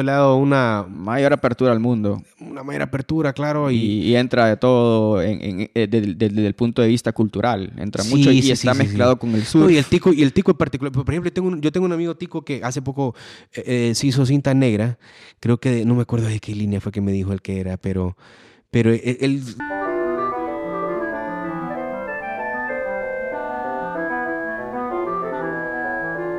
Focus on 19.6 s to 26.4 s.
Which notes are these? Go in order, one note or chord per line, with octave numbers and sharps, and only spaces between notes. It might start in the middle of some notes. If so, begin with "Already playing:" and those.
Already playing: D4
G3
G4
E3 F4
B3
B2 G4
B3
E4
D3
F3
G4
D3 F4
A3 E4
A2 D4
F3
E3 E4
B3
D5
E3 C5
G3
D3 A5
A3 G5
B2 A5
B3
D3 C5
G3
B2
A3
B2 D4
B3
C3
F3
E3 E4
B3
E3 E4
A3
B2
B3
A2 F4
F3 G4
C3 A4
E3 D4
E4
B2
B3
A2
E3
D3 F4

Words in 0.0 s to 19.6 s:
le ha dado una, Mayor apertura al mundo. una mayor apertura, claro, Y, y, entra de todo en- en- eh, desde, desde el punto de vista cultural. Entra Sí, mucho y sí, está sí, mezclado con el No, sur. y el tico y el tico en particular por ejemplo yo tengo un, yo tengo un amigo tico que hace poco eh, eh, se hizo cinta negra creo que no me acuerdo de qué línea fue que me dijo el que era pero pero él, él